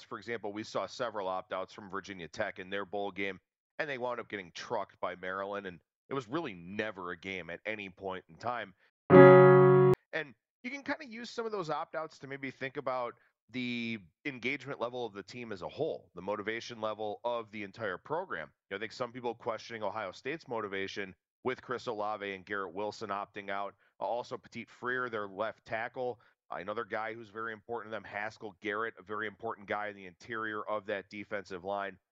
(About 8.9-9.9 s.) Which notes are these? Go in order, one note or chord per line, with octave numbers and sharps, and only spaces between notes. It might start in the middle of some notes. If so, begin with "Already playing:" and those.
C#3 F#3 C#4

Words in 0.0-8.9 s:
For example, we saw several opt outs from Virginia Tech in their bowl game, and they wound up getting trucked by Maryland. And it was really never a game at any point in time.